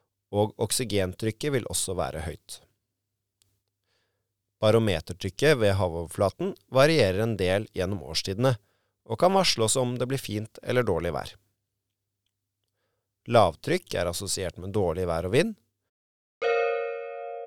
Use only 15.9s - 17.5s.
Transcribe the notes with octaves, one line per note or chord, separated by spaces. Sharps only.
A#4 C5 C#5 F5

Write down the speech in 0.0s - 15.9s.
og oksygentrykket vil også være høyt. Barometertrykket ved havoverflaten varierer en del gjennom årstidene, og kan varsle oss om det blir fint eller dårlig vær. Lavtrykk er assosiert med dårlig vær og vind,